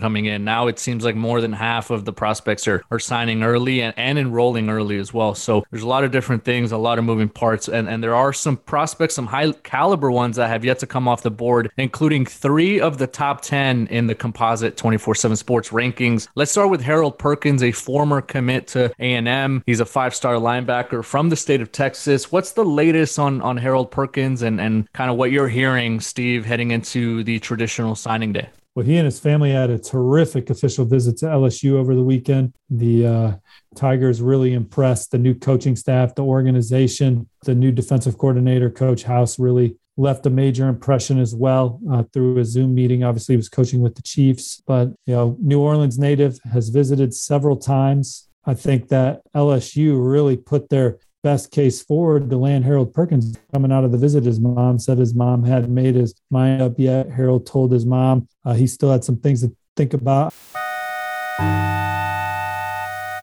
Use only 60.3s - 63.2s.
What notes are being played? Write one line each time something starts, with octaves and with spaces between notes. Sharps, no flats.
D#5 F#5 D#6
G2 E3 D#4 A5